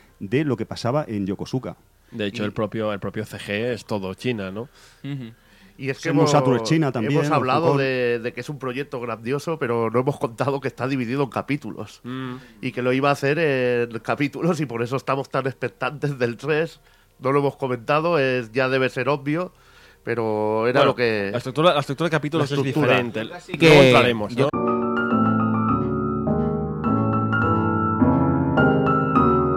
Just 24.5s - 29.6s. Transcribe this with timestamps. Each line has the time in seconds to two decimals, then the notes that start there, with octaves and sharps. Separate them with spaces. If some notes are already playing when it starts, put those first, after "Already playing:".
24.53 A#2 F#3 A#3 D4 D6
24.67 D#6
24.82 E6
24.97 F6
25.11 A2 E3 A3 C4 E6
25.26 E6
25.40 D#6
25.54 D6
25.69 D2 C#3 F#3 D#6
26.27 D#2 D#3 G#3
26.84 A2 E3 G#3 C#4 E6
27.13 E6
27.33 F6
27.42 G2 E3 A3 E6
28.00 F2 C#3 E3
28.57 C3 D#3 G#3 C4 F6
28.86 E6
29.15 D#2 C#3 F#3 D#6